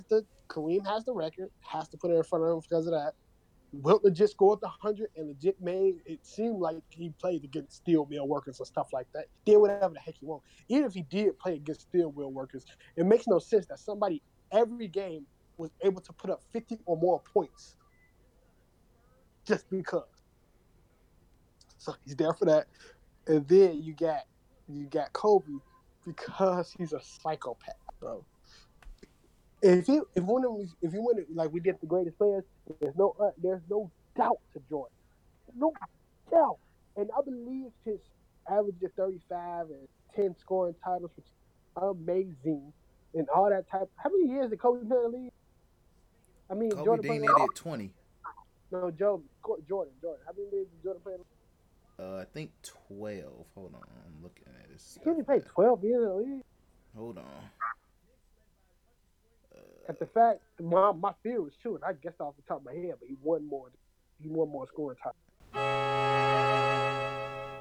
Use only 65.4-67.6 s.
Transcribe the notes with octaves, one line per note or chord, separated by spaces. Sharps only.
C3 G#4 C#5 E5